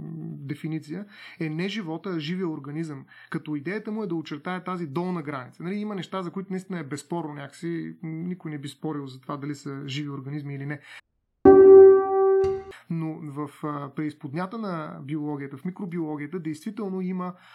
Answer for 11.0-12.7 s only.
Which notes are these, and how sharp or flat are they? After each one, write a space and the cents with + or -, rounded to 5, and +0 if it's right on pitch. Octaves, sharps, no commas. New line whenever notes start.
G4 -25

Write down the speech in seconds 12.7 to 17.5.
Но в преизподнята на биологията, в микробиологията, действително има